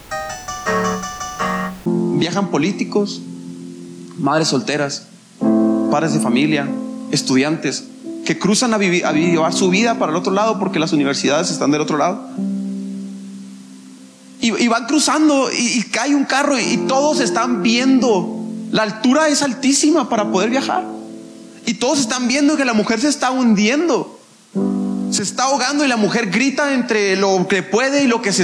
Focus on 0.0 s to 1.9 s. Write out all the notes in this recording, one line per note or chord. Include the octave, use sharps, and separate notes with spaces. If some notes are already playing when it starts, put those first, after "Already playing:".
D#5 G5
F#5 A5
D5 F#5
A2 F#3 A3 D#4 C5 D#5
D5 F#5
D5 F#5
D5 F#5
D#3 F#3 A#3 D4